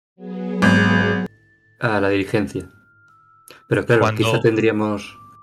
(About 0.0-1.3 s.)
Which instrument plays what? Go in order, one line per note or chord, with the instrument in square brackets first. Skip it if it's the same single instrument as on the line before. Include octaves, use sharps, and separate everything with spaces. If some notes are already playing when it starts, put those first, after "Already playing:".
[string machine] F#3 B3 G#4
[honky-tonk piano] G#1